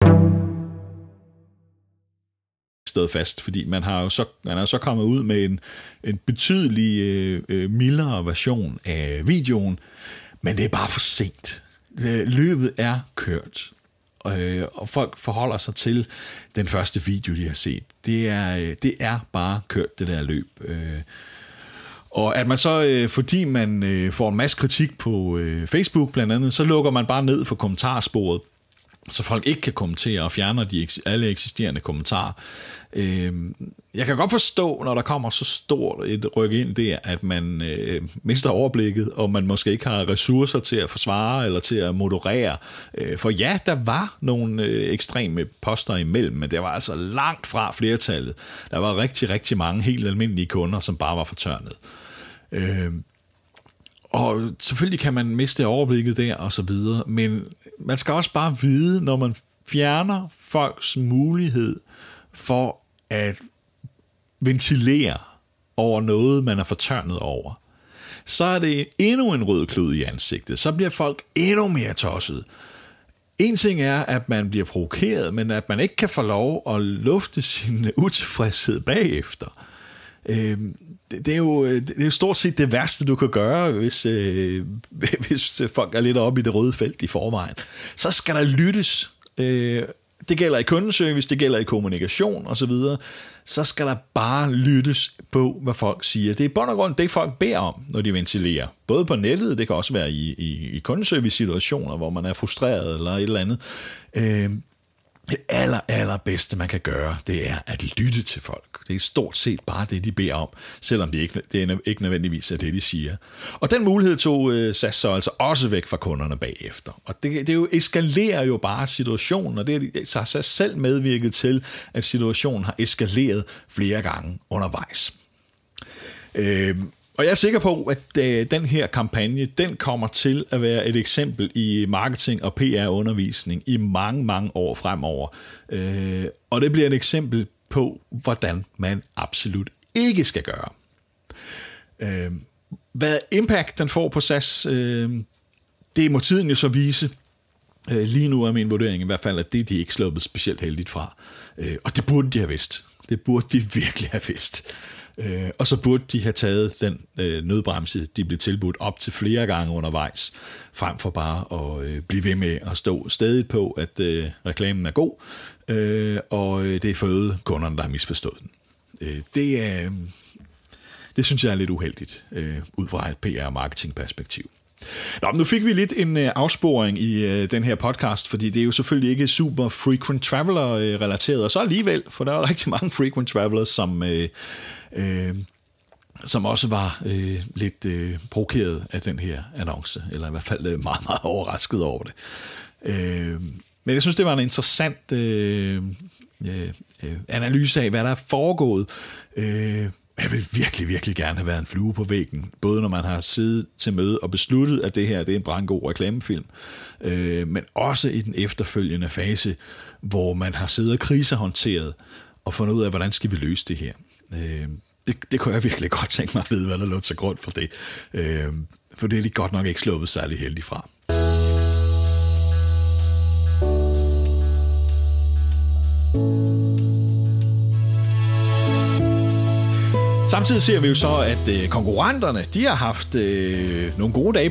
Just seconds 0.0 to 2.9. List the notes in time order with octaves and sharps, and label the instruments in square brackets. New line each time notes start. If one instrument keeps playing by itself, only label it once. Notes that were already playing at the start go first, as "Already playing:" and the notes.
[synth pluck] G2 E3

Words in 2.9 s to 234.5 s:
stået fast, fordi man har jo så, man er så kommet ud med en, en betydelig øh, øh mildere version af videoen, men det er bare for sent. Øh, løbet er kørt øh, og folk forholder sig til den første video, de har set. Det er, øh, det er bare kørt, det der løb. Øh, og at man så, øh, fordi man øh, får en masse kritik på øh, Facebook blandt andet, så lukker man bare ned for kommentarsporet så folk ikke kan kommentere og fjerner de alle eksisterende kommentarer. Øh, jeg kan godt forstå, når der kommer så stort et ryk ind der, at man øh, mister overblikket, og man måske ikke har ressourcer til at forsvare eller til at moderere. Øh, for ja, der var nogle øh, ekstreme poster imellem, men det var altså langt fra flertallet. Der var rigtig, rigtig mange helt almindelige kunder, som bare var fortørnet. Øh, og selvfølgelig kan man miste overblikket der og så videre, men man skal også bare vide, når man fjerner folks mulighed for at ventilere over noget, man er fortørnet over, så er det endnu en rød klud i ansigtet. Så bliver folk endnu mere tosset. En ting er, at man bliver provokeret, men at man ikke kan få lov at lufte sin utilfredshed bagefter. Øh, det, det, er jo, øh, det er jo stort set det værste, du kan gøre, hvis, øh, hvis øh, folk er lidt oppe i det røde felt i forvejen. Så skal der lyttes. Øh, det gælder i kundeservice, det gælder i kommunikation osv., så, så skal der bare lyttes på, hvad folk siger. Det er bund og grund det, folk beder om, når de ventilerer. Både på nettet, det kan også være i, i, i kundeservice-situationer, hvor man er frustreret eller et eller andet. Øh, det aller, aller bedste, man kan gøre, det er at lytte til folk. Det er stort set bare det, de beder om, selvom det ikke, det er ikke nødvendigvis er det, de siger. Og den mulighed tog øh, SAS så altså også væk fra kunderne bagefter. Og det, det jo eskalerer jo bare situationen, og det har SAS selv medvirket til, at situationen har eskaleret flere gange undervejs. Øh, og jeg er sikker på, at øh, den her kampagne, den kommer til at være et eksempel i marketing og PR-undervisning i mange, mange år fremover. Øh, og det bliver et eksempel på, hvordan man absolut ikke skal gøre. Øh, hvad impact den får på SAS, øh, det må tiden jo så vise. Øh, lige nu er min vurdering i hvert fald, at det er de ikke sluppet specielt heldigt fra. Øh, og det burde de have vidst. Det burde de virkelig have vidst. Øh, og så burde de have taget den øh, nødbremse, de blev tilbudt op til flere gange undervejs, frem for bare at øh, blive ved med at stå stadig på, at øh, reklamen er god, øh, og øh, det er føde kunderne, der har misforstået den. Øh, det, er, øh, det synes jeg er lidt uheldigt, øh, ud fra et PR-marketing-perspektiv. Nå, nu fik vi lidt en øh, afsporing i øh, den her podcast, fordi det er jo selvfølgelig ikke super frequent traveler øh, relateret, og så alligevel, for der er rigtig mange frequent travelers, som, øh, øh, som også var øh, lidt øh, provokeret af den her annonce, eller i hvert fald øh, meget, meget overrasket over det. Øh, men jeg synes, det var en interessant øh, øh, øh analyse af, hvad der er foregået. Øh, jeg vil virkelig, virkelig gerne have været en flue på væggen, både når man har siddet til møde og besluttet, at det her det er en brandgod reklamefilm, øh, men også i den efterfølgende fase, hvor man har siddet og krisehåndteret og fundet ud af, hvordan skal vi løse det her. Øh, det, det kunne jeg virkelig godt tænke mig at vide, hvad der lå til grund for det. Øh, for det er de godt nok ikke sluppet særlig heldigt fra. Samtidig ser vi jo så, at øh, konkurrenterne, de har haft øh, nogle gode dage